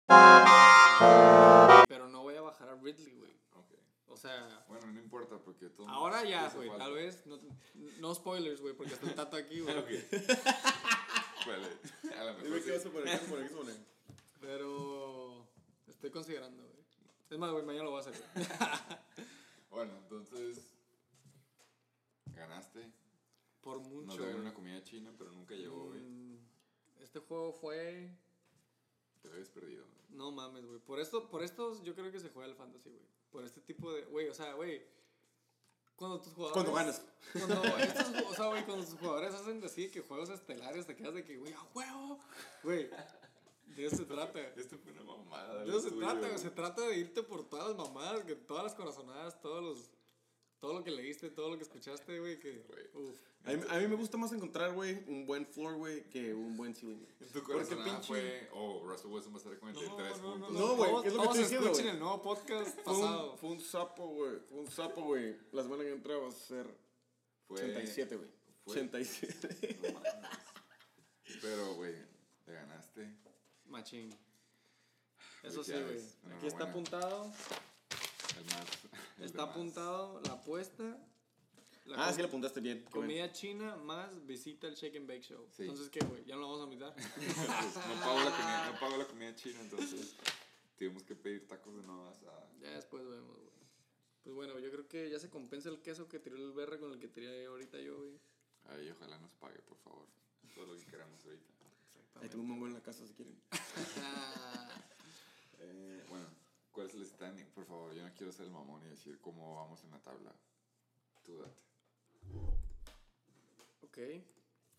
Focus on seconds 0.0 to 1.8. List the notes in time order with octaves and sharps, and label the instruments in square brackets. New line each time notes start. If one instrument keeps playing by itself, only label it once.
[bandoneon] F#3 G#3 C4 C5 F5 G#5
A#5 C6 D6 D#6 F6
A#2 F3 A3
F#4 G4 A#4 B4 D#5